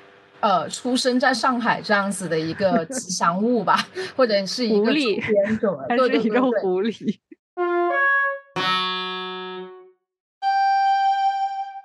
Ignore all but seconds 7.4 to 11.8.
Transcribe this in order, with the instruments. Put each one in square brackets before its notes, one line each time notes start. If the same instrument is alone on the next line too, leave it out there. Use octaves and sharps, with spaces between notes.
[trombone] F4
C#5
[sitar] F#3
[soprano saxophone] G5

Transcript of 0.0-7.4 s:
呃，出生在上海这样子的一个 吉祥物吧，或者是一个编种，对对对，狐狸。